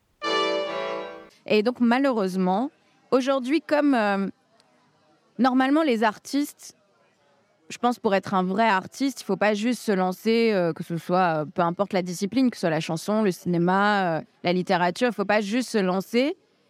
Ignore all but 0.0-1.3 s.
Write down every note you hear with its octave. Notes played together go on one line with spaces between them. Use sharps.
A2 E3 G3 D5
A2 E3 G3 C#5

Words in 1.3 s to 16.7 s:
Et donc, malheureusement, aujourd'hui, comme normalement les artistes je pense pour être un vrai artiste, il faut pas juste se lancer, euh, que ce soit euh, peu importe la discipline, que ce soit la chanson, le cinéma, euh, la littérature, il faut pas juste se lancer.